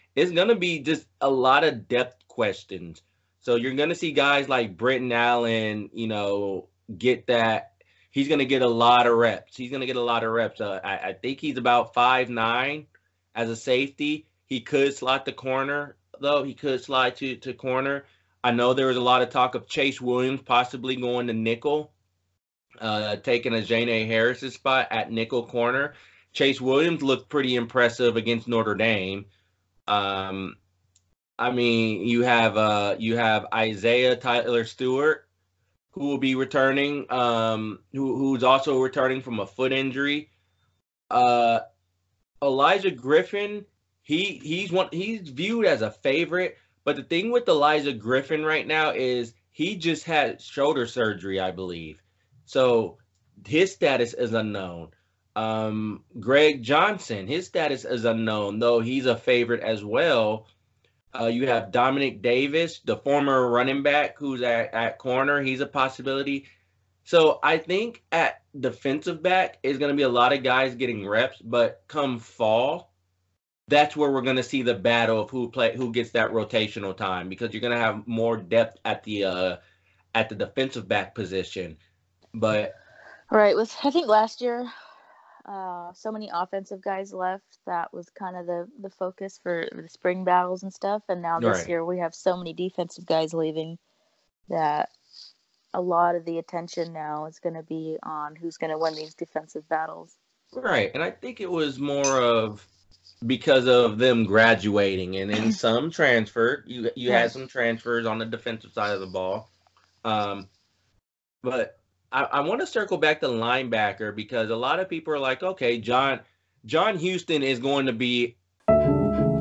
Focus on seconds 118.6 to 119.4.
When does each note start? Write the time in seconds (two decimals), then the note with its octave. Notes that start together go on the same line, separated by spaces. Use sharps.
118.68 D2 E5
118.85 C#3 G3 D4
119.00 C#2
119.18 C#3 E3 A3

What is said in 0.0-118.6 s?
It's gonna be just a lot of depth questions. So you're gonna see guys like Brenton Allen, you know, get that he's to get a lot of reps. He's to get a lot of reps. Uh, I, I, think he's about five nine as a safety. He could slot the corner though. He could slide to to corner. I know there was a lot of talk of Chase Williams possibly going to nickel, uh, taking Ajene Harris's spot at nickel corner. Chase Williams looked pretty impressive against Notre Dame. Um, I mean, you have uh, you have Isaiah Taylor Stewart, who will be returning, um, who, who's also returning from a foot injury. Uh, Olaijah Griffin, he he's one he's viewed as a favorite, but the thing with Olaijah Griffin right now is he just had shoulder surgery, I believe. So his status is unknown. Um, Greg Johnson, his status is unknown, though he's a favorite as well. Uh, you have Dominic Davis, the former running back who's at, at corner. He's a possibility. So I think at defensive back is going to be a lot of guys getting reps, but come fall, that's where we're going to see the battle of who play who gets that rotational time because you're going to have more depth at the uh, at the defensive back position. But right with I think last year uh, so many offensive guys left. That was kind of the the focus for the spring battles and stuff. And now this right. year we have so many defensive guys leaving that a lot of the attention now is going to be on who's going to win these defensive battles. Right, and I think it was more of because of them graduating, and then some transferred. You you had some transfers on the defensive side of the ball, um, but I, I want to circle back to linebacker because a lot of people are like, okay, John John Houston is going to be